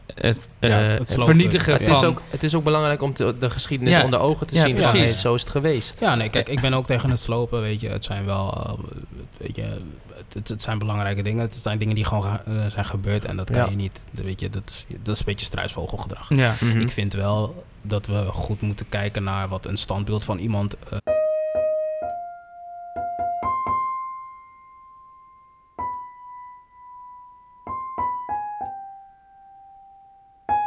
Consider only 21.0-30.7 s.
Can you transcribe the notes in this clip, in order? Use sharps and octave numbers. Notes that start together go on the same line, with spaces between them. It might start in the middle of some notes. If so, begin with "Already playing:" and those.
D#5
D#5
F5
F5
F5
C6
C6
B5
C6
B5
G#5
G5
G#5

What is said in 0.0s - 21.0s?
het, Ja, eh, het- het slopen. vernietigen Het, van... is ook, het is ook belangrijk om te- de geschiedenis Ja. onder ogen te Ja, zien. van, precies. hey, zo is het geweest. Ja, nee, kijk, ik ben ook tegen het slopen, weet je. Het zijn wel, eh, weet je, het, zijn belangrijke dingen. Het zijn dingen die gewoon ge- eh, zijn gebeurd en dat kan Ja. je niet, dat weet je, dat is, dat is een beetje struisvogelgedrag. ja. Mhm. Ik vind wel dat we goed moeten kijken naar wat een standbeeld van iemand eh,